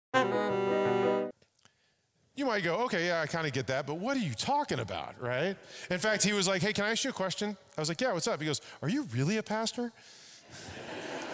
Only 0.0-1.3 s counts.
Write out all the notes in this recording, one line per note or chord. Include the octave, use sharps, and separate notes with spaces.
B2 C4
G3
G#3 B3 D#4
B2 G3
B3 D#4
B2
B3 D#4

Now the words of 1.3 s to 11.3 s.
you might go, okay, yeah, I kind of get that, but what are you talking about, right? In fact, he was like, hey, can I ask you a question? I was like, yeah, what's up? He goes, are you really a pastor?